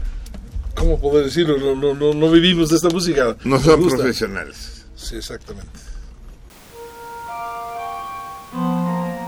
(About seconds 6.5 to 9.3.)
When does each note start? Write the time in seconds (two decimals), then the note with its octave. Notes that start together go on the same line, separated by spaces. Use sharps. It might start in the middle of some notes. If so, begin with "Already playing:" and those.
6.71 A#4
7.26 F5 D6
7.77 G5 C#6
8.51 F3 B3 C5
8.86 A#3 A#5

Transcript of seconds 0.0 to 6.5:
¿cómo poder decirlo? No, no, no, no vivimos de esta música. No gusta. profesionales. Sí, exactamente.